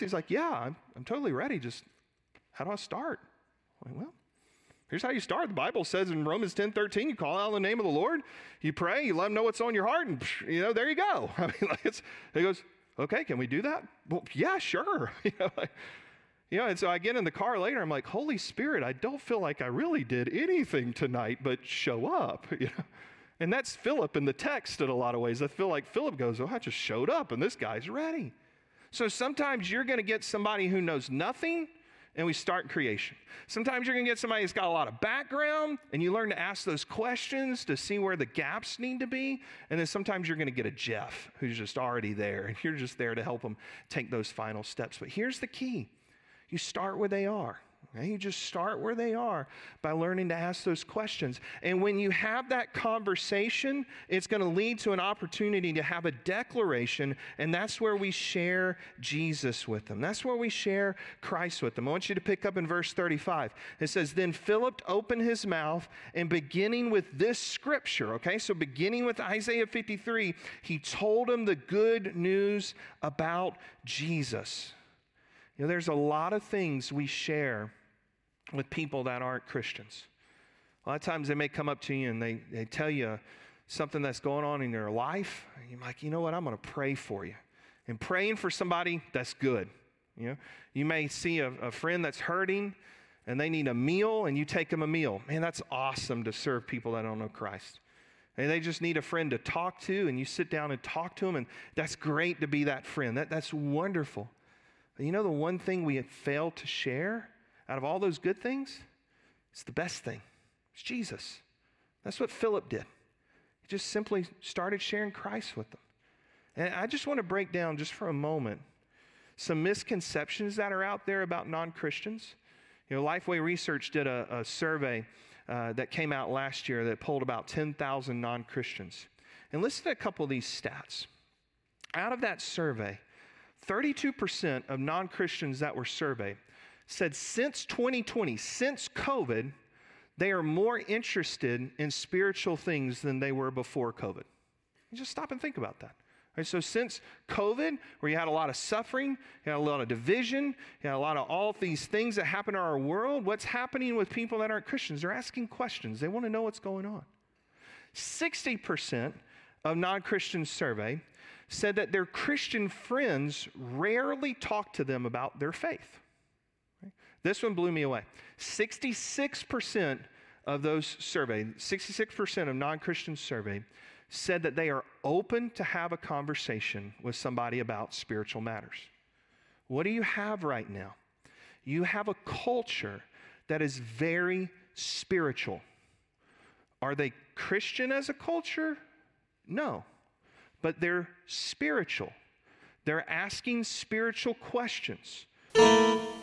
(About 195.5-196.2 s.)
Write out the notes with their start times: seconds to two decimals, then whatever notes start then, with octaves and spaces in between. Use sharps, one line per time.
195.55 A4
195.58 A#3
195.62 E4
195.65 A3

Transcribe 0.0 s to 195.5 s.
He's like, yeah, I'm, I'm totally ready. Just how do I start? I'm like, well, Here's how you start. The Bible says in Romans 10 13, you call out the name of the Lord, you pray, you let him know what's on your heart, and you know, there you go. I mean, like it's, he goes, okay, can we do that? Well, yeah, sure. you, know, you know, and so I get in the car later, I'm like, Holy Spirit, I don't feel like I really did anything tonight but show up. You know? And that's Philip in the text in a lot of ways. I feel like Philip goes, Oh, I just showed up and this guy's ready. So sometimes you're going to get somebody who knows nothing and we start creation. Sometimes you're going to get somebody who's got a lot of background and you learn to ask those questions to see where the gaps need to be. And then sometimes you're going to get a Jeff who's just already there and you're just there to help them take those final steps. But here's the key you start where they are. Okay? You just start where they are by learning to ask those questions. And when you have that conversation, it's going to lead to an opportunity to have a declaration, and that's where we share Jesus with them. That's where we share Christ with them. I want you to pick up in verse 35. It says, Then Philip opened his mouth, and beginning with this scripture, okay, so beginning with Isaiah 53, he told him the good news about Jesus. You know, there's a lot of things we share with people that aren't Christians. A lot of times they may come up to you and they, they tell you something that's going on in their life. And you're like, you know what? I'm going to pray for you. And praying for somebody, that's good. You know, you may see a, a friend that's hurting and they need a meal and you take them a meal. Man, that's awesome to serve people that don't know Christ. And they just need a friend to talk to, and you sit down and talk to them, and that's great to be that friend. That, that's wonderful. You know the one thing we fail to share out of all those good things, it's the best thing. It's Jesus. That's what Philip did. He just simply started sharing Christ with them. And I just want to break down just for a moment some misconceptions that are out there about non Christians. You know, Lifeway Research did a, a survey uh, that came out last year that polled about 10,000 non Christians. And listen to a couple of these stats. Out of that survey, 32% of non Christians that were surveyed said since 2020, since COVID, they are more interested in spiritual things than they were before COVID. You just stop and think about that. Right, so since COVID, where you had a lot of suffering, you had a lot of division, you had a lot of all these things that happen in our world, what's happening with people that aren't Christians? They're asking questions. They want to know what's going on. 60% of non Christians surveyed said that their Christian friends rarely talk to them about their faith. This one blew me away. 66% of those surveyed, 66% of non Christians surveyed, said that they are open to have a conversation with somebody about spiritual matters. What do you have right now? You have a culture that is very spiritual. Are they Christian as a culture? No. But they're spiritual. They're asking spiritual questions.